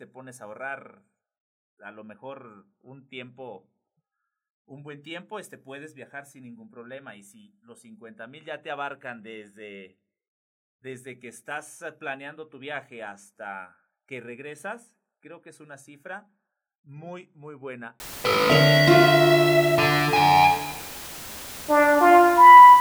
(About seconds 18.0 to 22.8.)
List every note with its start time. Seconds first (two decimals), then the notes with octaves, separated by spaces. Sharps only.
18.25 A4 B4
18.50 D3 A#4 C#5 E5
18.87 F4 F#4
19.78 D3
20.13 F#5 G#5
21.69 D4
22.01 F4
22.37 B5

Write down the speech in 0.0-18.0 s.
te pones a ahorrar a lo mejor un tiempo, un buen tiempo, este puedes viajar sin ningún problema. Y si los 50 mil ya te abarcan desde, desde que estás planeando tu viaje hasta que regresas, creo que es una cifra muy, muy buena.